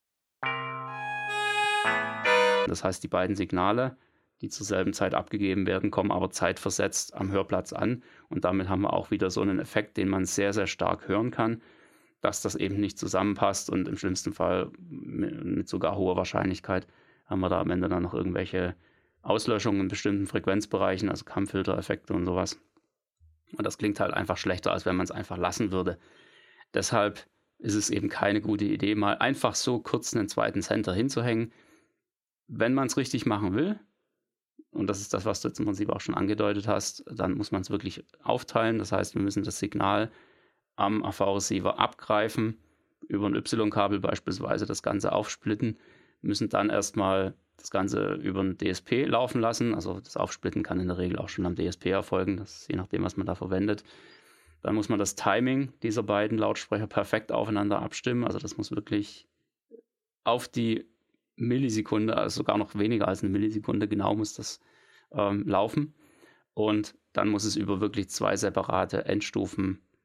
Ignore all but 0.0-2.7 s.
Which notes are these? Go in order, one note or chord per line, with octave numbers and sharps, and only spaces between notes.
C3 A#4
G#5
G#4
A2 E3 B3
G3 D4 D#4 B4 D5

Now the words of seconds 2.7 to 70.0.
Das heißt, die beiden Signale, die zur selben Zeit abgegeben werden, kommen aber zeitversetzt am Hörplatz an. Und damit haben wir auch wieder so einen Effekt, den man sehr, sehr stark hören kann dass das eben nicht zusammenpasst und im schlimmsten Fall mit sogar hoher Wahrscheinlichkeit haben wir da am Ende dann noch irgendwelche Auslöschungen in bestimmten Frequenzbereichen, also Kammfiltereffekte und sowas. Und das klingt halt einfach schlechter, als wenn man es einfach lassen würde. Deshalb ist es eben keine gute Idee, mal einfach so kurz einen zweiten Center hinzuhängen. Wenn man es richtig machen will, und das ist das, was du jetzt im Prinzip auch schon angedeutet hast, dann muss man es wirklich aufteilen. Das heißt, wir müssen das Signal am AV-Receiver abgreifen, über ein Y-Kabel beispielsweise das Ganze aufsplitten, müssen dann erstmal das Ganze über ein DSP laufen lassen. Also das Aufsplitten kann in der Regel auch schon am DSP erfolgen, das je nachdem, was man da verwendet. Dann muss man das Timing dieser beiden Lautsprecher perfekt aufeinander abstimmen. Also das muss wirklich auf die Millisekunde, also sogar noch weniger als eine Millisekunde genau muss das ähm, laufen. Und dann muss es über wirklich zwei separate Endstufen